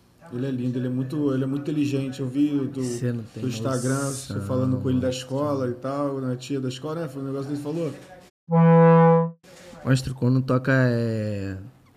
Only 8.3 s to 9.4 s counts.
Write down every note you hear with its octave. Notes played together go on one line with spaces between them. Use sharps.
E3